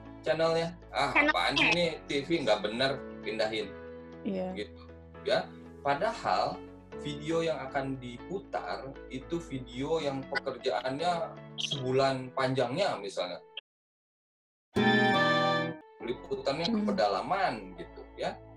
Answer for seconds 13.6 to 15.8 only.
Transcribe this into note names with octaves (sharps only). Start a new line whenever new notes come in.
B2 G#3 A3 D#4 G5 A6
B2 E3 D5